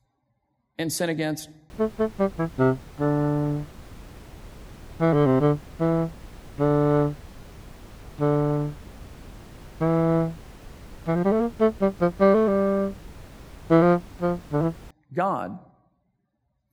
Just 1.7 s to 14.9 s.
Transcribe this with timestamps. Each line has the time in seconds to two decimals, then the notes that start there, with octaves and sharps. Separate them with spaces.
1.79 A3
1.99 A3
2.19 G3
2.39 E3
2.59 C3
3.00 D3
5.00 E3
5.13 D3
5.26 C3
5.40 D3
5.80 E3
6.59 D3
8.20 D3
9.81 E3
11.07 E3
11.15 F3
11.25 G3
11.32 A3
11.40 A#3
11.61 A3
11.81 G3
12.01 F3
12.20 G3
12.34 A3
12.48 G3
13.71 E3
13.82 F3
14.22 F3
14.52 D3
14.62 E3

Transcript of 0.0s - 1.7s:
and sin against